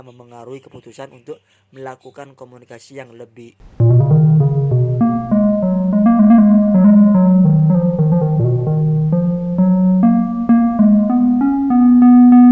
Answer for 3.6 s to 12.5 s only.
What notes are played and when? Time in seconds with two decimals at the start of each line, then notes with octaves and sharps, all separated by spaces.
3.80 A#2
3.90 B2
4.00 C#3
4.11 D#3
4.40 C#3
4.71 B2
5.01 A#3
5.31 G#3
5.63 F#3
5.93 G#3
6.06 A#3
6.19 G#3
6.30 A#3
6.38 G#3
6.74 F#3
6.84 G#3
7.15 F#3
7.44 D#3
7.70 F#3
7.75 F3
7.99 D#3
8.12 F3
8.21 D#3
8.40 A#2
8.44 B2
8.67 D#3
9.12 F3
9.58 F#3
10.03 A#3
10.49 A#3
10.79 G#3
11.10 B3
11.41 C#4
11.70 B3
12.02 B3
12.32 B3